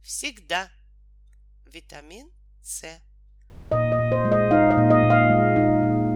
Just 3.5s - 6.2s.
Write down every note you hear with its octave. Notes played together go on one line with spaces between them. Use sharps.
A#2 D#5
D#5
A#2
C5
G#3
D#5
D#4 F5
D#5
A#2
D#5
A#2
F5
G#3
D#4
A#2